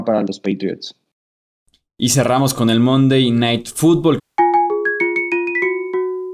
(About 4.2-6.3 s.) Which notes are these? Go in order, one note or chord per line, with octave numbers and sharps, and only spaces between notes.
F4 G#5
G#5
G#4
G#6
F4 C#7
C#7
F4 D#7
D#7
B6
F#4 C#7
F#4